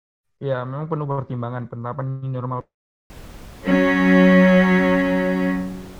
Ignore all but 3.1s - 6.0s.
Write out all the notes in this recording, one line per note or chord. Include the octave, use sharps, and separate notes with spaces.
F#3 C#4